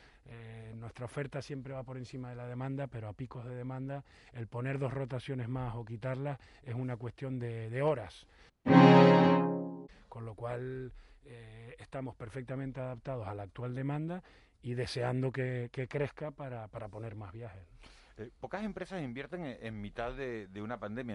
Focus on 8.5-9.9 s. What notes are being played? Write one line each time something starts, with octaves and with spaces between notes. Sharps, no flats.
C#3 F3 C4 D#4 G#4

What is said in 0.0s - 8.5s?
eh, nuestra oferta siempre va por encima de la demanda, pero a picos de demanda el poner dos rotaciones más o quitarlas es una cuestión de, horas,